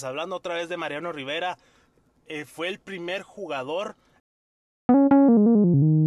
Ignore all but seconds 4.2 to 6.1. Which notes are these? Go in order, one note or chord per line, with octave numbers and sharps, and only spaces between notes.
B3
C#4
C#4
A#3
G#3
A#3
G#3
F3
C#3
D#3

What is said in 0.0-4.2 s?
Hablando otra vez de Mariano Rivera, eh, fue el primer jugador